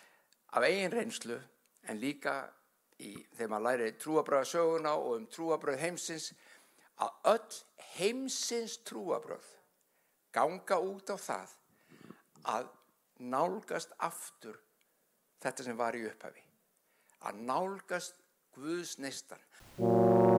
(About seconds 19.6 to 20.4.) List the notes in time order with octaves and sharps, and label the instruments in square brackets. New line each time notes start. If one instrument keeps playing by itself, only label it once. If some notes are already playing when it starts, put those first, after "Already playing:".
[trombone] A#2 [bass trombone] F#3